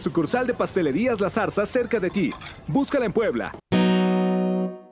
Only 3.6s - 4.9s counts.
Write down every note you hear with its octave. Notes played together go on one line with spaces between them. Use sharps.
F#3 B3 D#4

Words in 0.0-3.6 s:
sucursal de Pastelerías La Zarza cerca de ti. Búscala en Puebla,